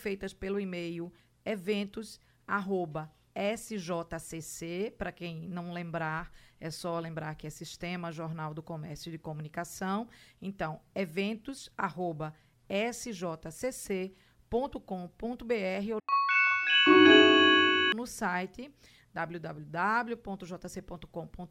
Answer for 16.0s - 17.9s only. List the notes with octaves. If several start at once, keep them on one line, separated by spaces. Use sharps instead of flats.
C#6
F#6 C#7 E7
C#6
G#6 D#7 F#7
D#4 F#4 C#6
E4 G#4 G#6 D#7 F#7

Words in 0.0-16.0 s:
feitas pelo e-mail eventos arroba SJCC, para quem não lembrar, é só lembrar que é Sistema Jornal do Comércio e de Comunicação. Então, eventos arroba ou